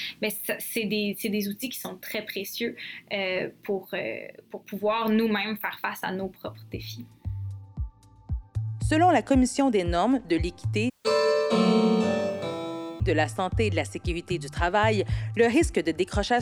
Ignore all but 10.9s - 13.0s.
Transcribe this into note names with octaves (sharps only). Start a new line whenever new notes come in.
A4 B4 C5 D5 A5
F3 F#3 A3 A#3 F4
G2 A5
E3